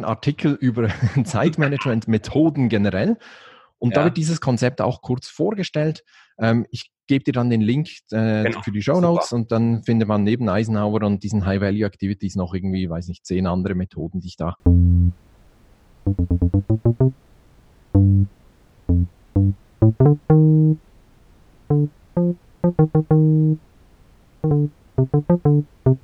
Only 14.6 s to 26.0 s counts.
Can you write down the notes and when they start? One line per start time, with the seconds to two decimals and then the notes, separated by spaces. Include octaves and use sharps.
14.66 F2
16.07 G2
16.19 F2
16.31 F2
16.42 F2
16.54 G2
16.70 A2
16.85 A#2
17.00 C3
17.95 G2
18.89 F2
19.36 G2
19.82 A2
20.00 C3
20.06 D3
20.30 D#3
21.70 D3
22.17 F3
22.64 F3
22.79 D#3
22.95 D#3
23.11 D#3
24.44 D#3
24.51 D3
24.98 C3
25.14 D3
25.30 F3
25.45 D3
25.86 C3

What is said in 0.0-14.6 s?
Artikel über Zeitmanagement-Methoden generell. Und ja. da wird dieses Konzept auch kurz vorgestellt. Ähm, ich gebe dir dann den Link äh, genau. für die Show Notes und dann findet man neben Eisenhower und diesen High-Value-Activities noch irgendwie, weiß nicht, zehn andere Methoden, die ich da